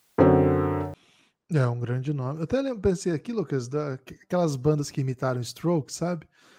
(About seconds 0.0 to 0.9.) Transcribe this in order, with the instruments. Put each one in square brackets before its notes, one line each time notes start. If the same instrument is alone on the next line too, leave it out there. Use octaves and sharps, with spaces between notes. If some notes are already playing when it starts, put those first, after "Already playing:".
[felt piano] F#2 D3 C4 F#4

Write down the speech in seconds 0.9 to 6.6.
É, um grande nome. Eu até lembro, pensei aqui, Lucas, daquelas bandas que imitaram Stroke, sabe?